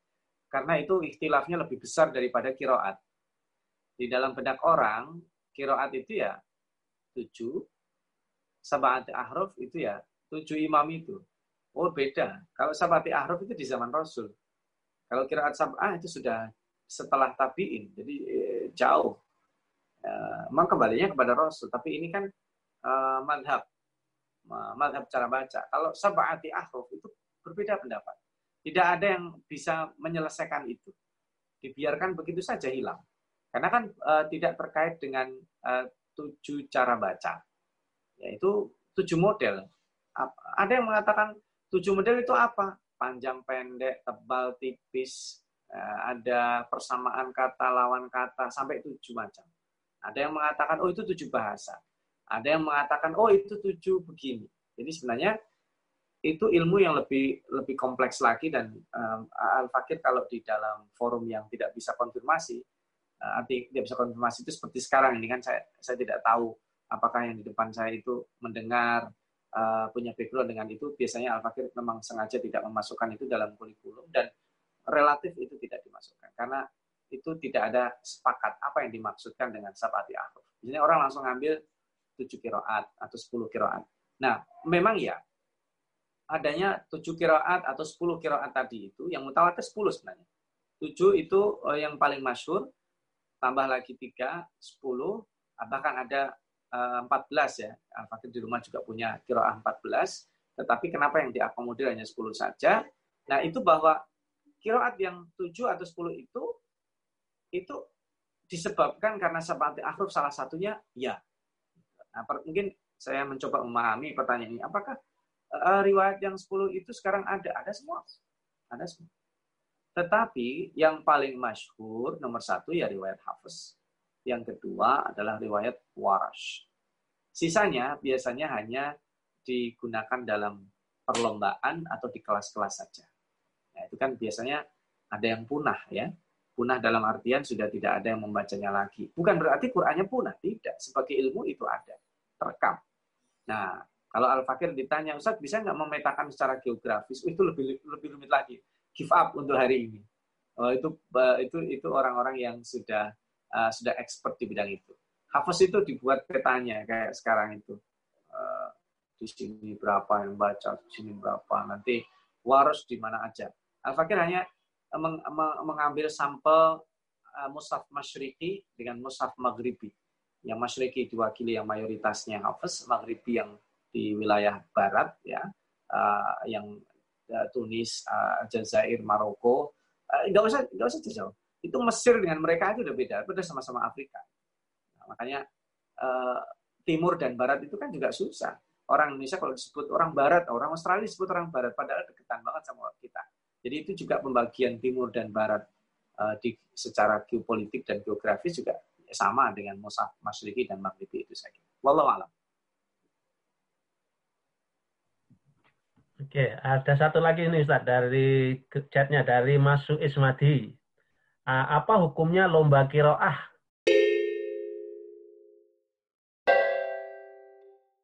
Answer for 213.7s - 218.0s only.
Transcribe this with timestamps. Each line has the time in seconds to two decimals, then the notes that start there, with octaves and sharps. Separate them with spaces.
213.87 F4 G#4 A4 C5
216.47 G4 C5 C#5 E5 F5